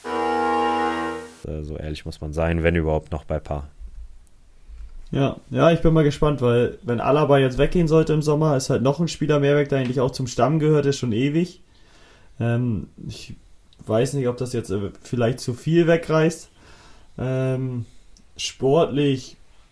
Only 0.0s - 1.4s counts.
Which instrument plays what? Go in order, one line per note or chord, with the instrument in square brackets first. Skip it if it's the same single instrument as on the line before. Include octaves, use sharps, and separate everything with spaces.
[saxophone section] E2 [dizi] A#4